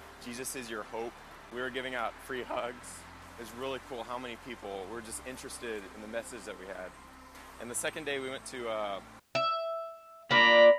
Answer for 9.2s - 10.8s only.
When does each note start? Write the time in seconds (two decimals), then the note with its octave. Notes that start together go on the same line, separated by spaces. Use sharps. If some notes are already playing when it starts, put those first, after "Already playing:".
9.35 E5
10.31 A#3 D4 F4 A#5 B5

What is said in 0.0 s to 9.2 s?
"Jesus is your hope." We were giving out free hugs. It was really cool how many people were just interested in the message that we had. And the second day, we went to uh,